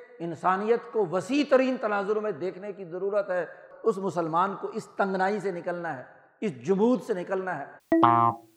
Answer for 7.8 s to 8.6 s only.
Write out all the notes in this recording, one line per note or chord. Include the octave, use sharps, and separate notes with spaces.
E4
A#2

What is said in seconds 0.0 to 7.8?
انسانیت کو وسیع ترین تناظر میں دیکھنے کی ضرورت ہے، اس مسلمان کو اس تنگنائی سے نکلنا ہے، اس جمود سے نکلنا ہے،